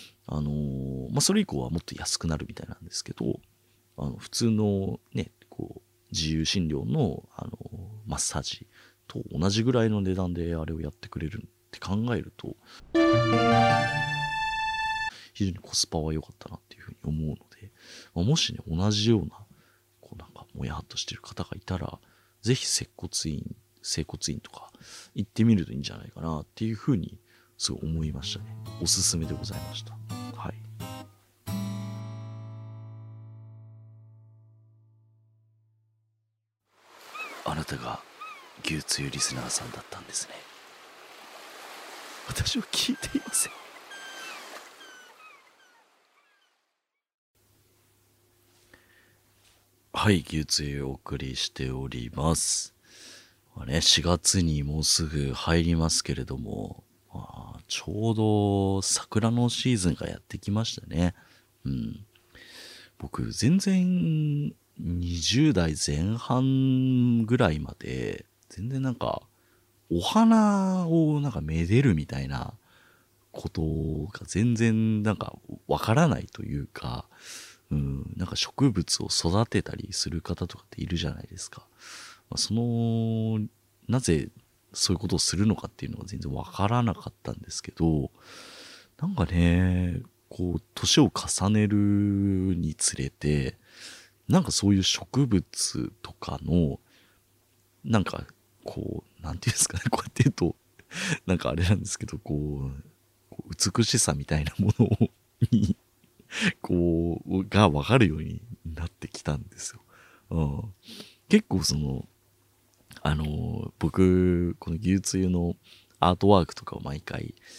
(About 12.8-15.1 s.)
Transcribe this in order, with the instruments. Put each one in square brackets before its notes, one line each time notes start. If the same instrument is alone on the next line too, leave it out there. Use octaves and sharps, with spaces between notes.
[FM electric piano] E4 [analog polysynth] D5
[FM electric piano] A#2
[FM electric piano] A#3 [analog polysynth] F5
[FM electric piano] A#2 [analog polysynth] G5
[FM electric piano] D3 [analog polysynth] A5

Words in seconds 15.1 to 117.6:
非常にコスパは良かったなっていうふうに思うので、まあ、もしね、同じような、こうなんか、もやっとしてる方がいたら、ぜひ接骨院、整骨院とか行ってみるといいんじゃないかなっていうふうに、すごい思いましたね。おすすめでございました。はい。あなたが牛つゆリスナーさんだったんですね私は聞いていませんはい牛つゆお送りしております まあね4月にもうすぐ入りますけれども、あ、ちょうど桜のシーズンがやってきましたね。うん。僕全然20代前半ぐらいまで全然なんか、お花をなんかめでるみたいなことが全然なんかわからないというか、うん、なんか植物を育てたりする方とかっているじゃないですか。まあ、その、なぜそういうことをするのかっていうのが全然わからなかったんですけど、なんかね、こう、年を重ねるにつれて、なんかそういう植物とかの、なんか、こう、なんていうんですかね、こうやって言うと、なんかあれなんですけど、こう、美しさみたいなものを、に、こう、がわかるようになってきたんですよ。うん、結構その、あの、僕、この技術用のアートワークとかを毎回